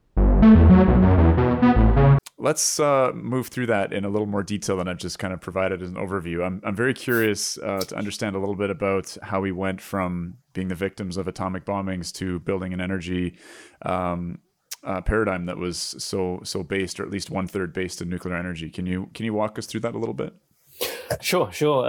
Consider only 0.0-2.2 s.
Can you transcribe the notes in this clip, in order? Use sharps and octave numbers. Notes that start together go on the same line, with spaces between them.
G1
A3
E2
F#3
B1
F#2
E2
B2
B3
A1
C#3